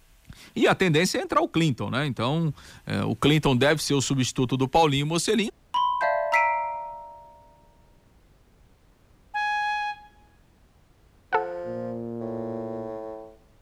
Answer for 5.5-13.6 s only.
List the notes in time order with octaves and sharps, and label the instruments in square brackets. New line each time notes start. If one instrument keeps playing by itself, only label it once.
[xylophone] B5 C6
D5 E5 F5 A5 G6
A#5 E6 B6 C7 D7 D#7
[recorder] G#5
[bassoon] F3 [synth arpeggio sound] A4 F#5
[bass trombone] A#2
[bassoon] A2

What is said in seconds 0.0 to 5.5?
E a tendência é entrar o Clinton, né? Então, é, o Clinton deve ser o substituto do Paulinho Mocelin.